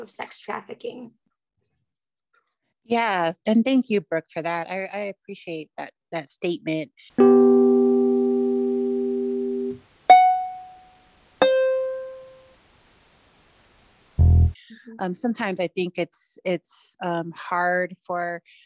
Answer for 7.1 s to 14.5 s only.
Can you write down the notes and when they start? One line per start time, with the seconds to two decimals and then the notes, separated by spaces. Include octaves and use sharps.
7.19 B3 G4
10.10 F#5
11.42 C5
14.19 E1